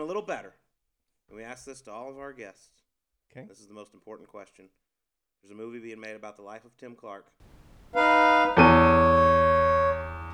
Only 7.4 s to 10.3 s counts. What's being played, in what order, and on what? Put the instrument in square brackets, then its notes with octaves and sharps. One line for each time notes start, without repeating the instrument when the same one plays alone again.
[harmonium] D#4 B4 F5
[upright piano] E2 A4 D#7 [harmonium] C#5